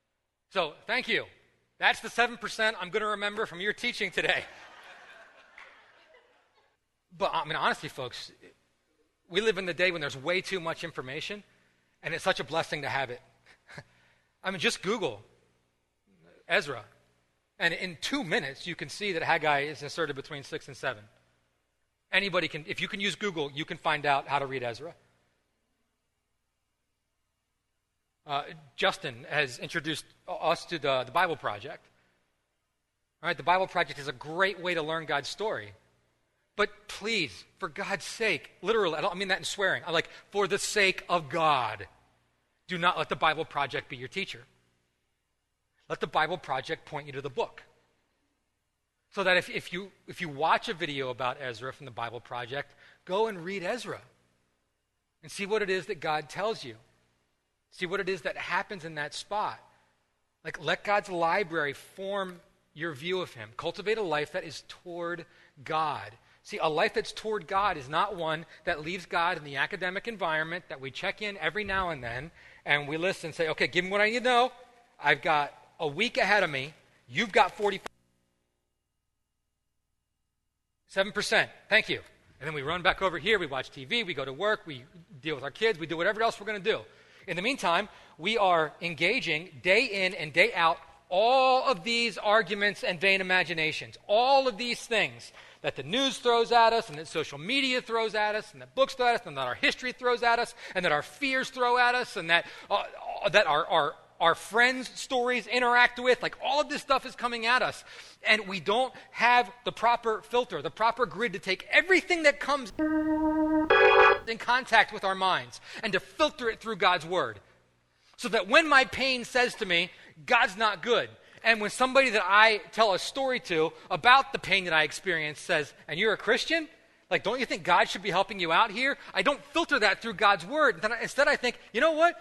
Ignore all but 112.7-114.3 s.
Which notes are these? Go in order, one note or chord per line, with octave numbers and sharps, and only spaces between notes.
D#4
G4 A4 B4 C#5 G#5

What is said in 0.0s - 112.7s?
So, thank you. That's the 7% I'm going to remember from your teaching today. But I mean, honestly, folks, we live in the day when there's way too much information, and it's such a blessing to have it. I mean, just Google Ezra, and in two minutes, you can see that Haggai is inserted between six and seven. Anybody can, if you can use Google, you can find out how to read Ezra. Uh, Justin has introduced us to the, the Bible Project. All right, the Bible Project is a great way to learn God's story. But please, for God's sake, literally, I don't mean that in swearing. I'm like, for the sake of God, do not let the Bible Project be your teacher. Let the Bible Project point you to the book. So that if, if, you, if you watch a video about Ezra from the Bible Project, go and read Ezra and see what it is that God tells you. See what it is that happens in that spot. Like, let God's library form your view of Him. Cultivate a life that is toward God. See, a life that's toward God is not one that leaves God in the academic environment that we check in every now and then and we listen and say, okay, give me what I need to know. I've got a week ahead of me. You've got 45. 7%. Thank you. And then we run back over here. We watch TV. We go to work. We deal with our kids. We do whatever else we're going to do. In the meantime, we are engaging day in and day out all of these arguments and vain imaginations, all of these things that the news throws at us, and that social media throws at us, and that books throw at us, and that our history throws at us, and that our fears throw at us, and that, uh, that our, our, our friends' stories interact with. Like all of this stuff is coming at us. And we don't have the proper filter, the proper grid to take everything that comes